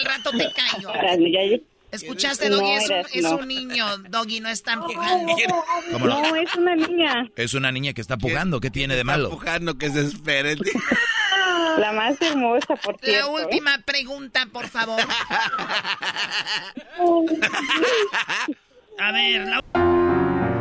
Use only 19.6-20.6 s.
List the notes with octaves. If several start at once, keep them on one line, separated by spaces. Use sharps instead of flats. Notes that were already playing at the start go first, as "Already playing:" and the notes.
F2 F4
C#3 F#3
A#2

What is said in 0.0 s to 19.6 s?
al rato te caigo? ¿Escuchaste, No, Doggy? es, un, es no. un niño, Doggy, no están jugando. ¿Cómo no? No, es una niña. Es una niña que está pujando. ¿Qué tiene de malo? Pujando que se espere. La más hermosa, por La cierto. ¿eh? última pregunta, por favor. A ver, la